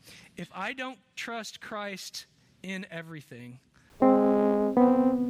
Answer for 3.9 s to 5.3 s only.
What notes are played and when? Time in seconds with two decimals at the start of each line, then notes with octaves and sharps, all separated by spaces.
4.01 G#3 C4
4.77 B3 C4